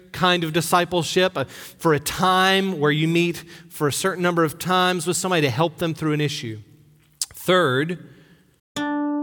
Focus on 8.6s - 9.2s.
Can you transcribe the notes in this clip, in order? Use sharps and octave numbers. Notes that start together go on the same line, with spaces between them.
D4